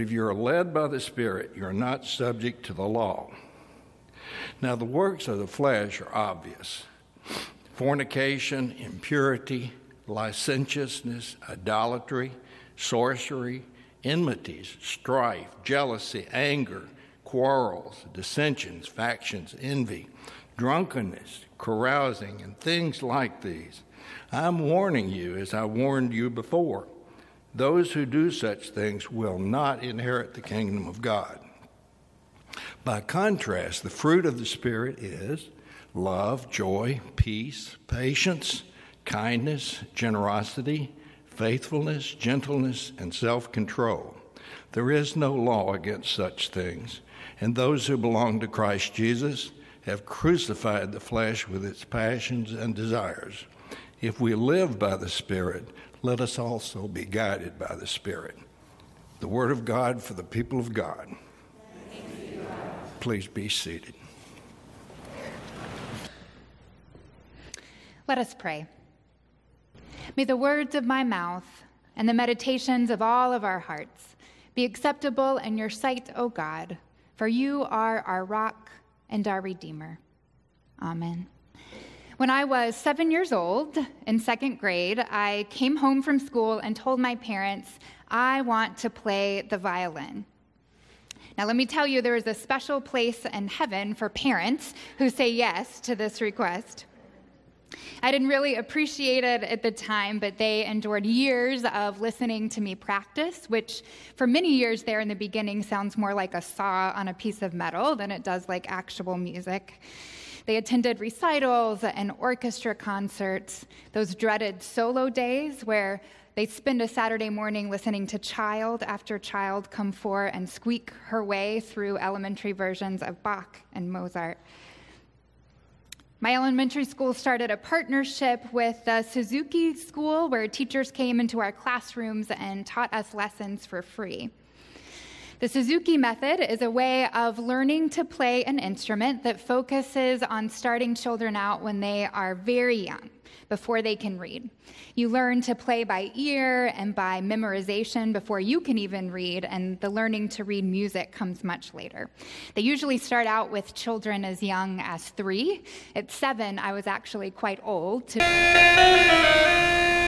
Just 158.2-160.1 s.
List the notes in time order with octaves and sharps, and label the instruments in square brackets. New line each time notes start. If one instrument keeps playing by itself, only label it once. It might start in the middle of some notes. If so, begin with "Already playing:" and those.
Already playing: [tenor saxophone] F4
F4
F#4
F4
E4
D#4
F4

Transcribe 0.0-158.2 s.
if you are led by the Spirit, you are not subject to the law. Now, the works of the flesh are obvious fornication, impurity, licentiousness, idolatry, sorcery, enmities, strife, jealousy, anger, quarrels, dissensions, factions, envy, drunkenness, carousing, and things like these I'm warning you, as I warned you before. Those who do such things will not inherit the kingdom of God. By contrast, the fruit of the Spirit is love, joy, peace, patience, kindness, generosity, faithfulness, gentleness, and self control. There is no law against such things, and those who belong to Christ Jesus have crucified the flesh with its passions and desires. If we live by the Spirit, let us also be guided by the Spirit. The Word of God for the people of God. Please be seated. Let us pray. May the words of my mouth and the meditations of all of our hearts be acceptable in your sight, O God, for you are our rock and our Redeemer. Amen. When I was seven years old in second grade, I came home from school and told my parents, I want to play the violin. Now, let me tell you, there is a special place in heaven for parents who say yes to this request. I didn't really appreciate it at the time, but they endured years of listening to me practice, which for many years there in the beginning sounds more like a saw on a piece of metal than it does like actual music. They attended recitals and orchestra concerts, those dreaded solo days where they spend a Saturday morning listening to child after child come for and squeak her way through elementary versions of Bach and Mozart. My elementary school started a partnership with the Suzuki School where teachers came into our classrooms and taught us lessons for free. The Suzuki method is a way of learning to play an instrument that focuses on starting children out when they are very young, before they can read. You learn to play by ear and by memorization before you can even read, and the learning to read music comes much later. They usually start out with children as young as three. At seven, I was actually quite old to